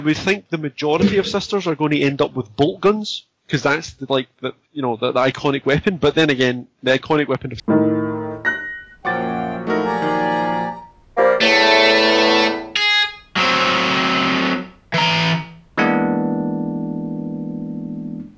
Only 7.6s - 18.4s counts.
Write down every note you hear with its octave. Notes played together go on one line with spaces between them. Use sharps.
A2 D#3
F#6 A#6
F#2 A#2 F3 F#3 F#5 G5 D6 A6
A3 D#4 E4 F#4 A#4 D#5
G4 D5 G#5 A#5
D#3
F3 G3 A#3
E2 A2 A3
G#4
F#3 C4
E3 A#5
E3 G#3 A#3 B3 D4